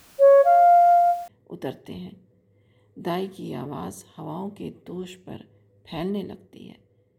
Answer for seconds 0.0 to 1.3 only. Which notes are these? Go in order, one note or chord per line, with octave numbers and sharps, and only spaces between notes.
C#5
F5